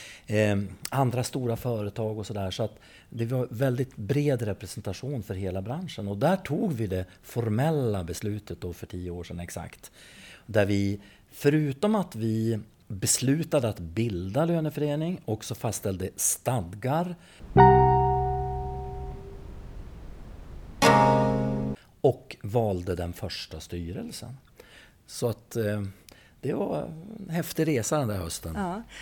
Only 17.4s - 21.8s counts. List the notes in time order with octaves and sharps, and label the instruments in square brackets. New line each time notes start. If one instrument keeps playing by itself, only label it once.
[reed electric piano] C2 G4 F#5 A#5
[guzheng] C3 G#3 A#3 C#4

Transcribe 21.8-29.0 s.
och valde den första styrelsen. Så att eh, det var en häftig resa den där hösten. Ja.